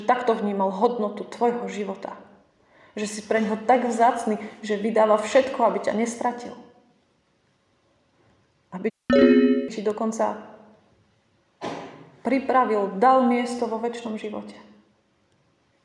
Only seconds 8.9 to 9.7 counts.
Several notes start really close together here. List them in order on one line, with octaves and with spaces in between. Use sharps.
B3 C#5 G#4 C4 F4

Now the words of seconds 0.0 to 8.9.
takto vnímal hodnotu tvojho života. Že si pre ňoho tak vzácný, že vydáva všetko, aby ťa nestratil. Aby